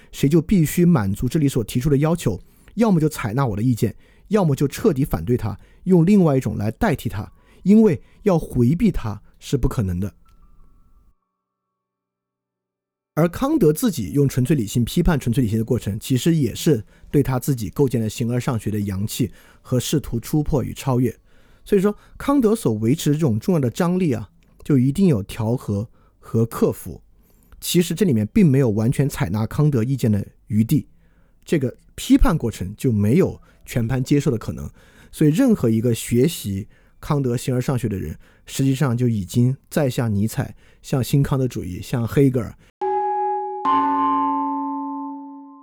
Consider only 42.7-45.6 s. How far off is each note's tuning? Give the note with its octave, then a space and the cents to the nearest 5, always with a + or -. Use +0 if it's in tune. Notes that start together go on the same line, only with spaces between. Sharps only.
G4 -45 G#5 +0
C#4 +0 A5 +0 C6 +0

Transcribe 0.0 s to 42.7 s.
谁就必须满足这里所提出的要求，要么就采纳我的意见，要么就彻底反对他，用另外一种来代替他，因为要回避他是不可能的。”而康德自己用纯粹理性批判纯粹理性的过程，其实也是对他自己构建了形而上学的阳气和试图突破与超越。所以说，康德所维持这种重要的张力啊，就一定有调和和克服。其实这里面并没有完全采纳康德意见的余地，这个批判过程就没有全盘接受的可能。所以，任何一个学习康德形而上学的人，实际上就已经在向尼采、像新康德主义、像黑格尔。